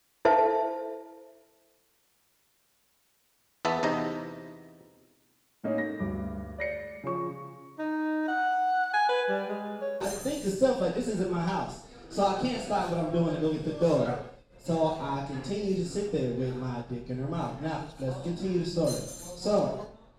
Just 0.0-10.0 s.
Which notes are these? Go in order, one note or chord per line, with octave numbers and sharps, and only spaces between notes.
E4 A4 C5 E5 A5
E2 B3 E5 A5
E2 C3 D#4 A#5
A2 A3 A#3 C#4 D#4
A#6
D2 G2 D6
D5 A#6 C#7
C#3 F3 C#6
D#4
F#5
G#5
B4
G3
G#3
C#5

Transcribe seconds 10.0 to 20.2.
I think to self like this isn't my house, so I can't stop what I'm doing and go get the door. So I continue to sit there with my dick in her mouth. Now let's continue the story. So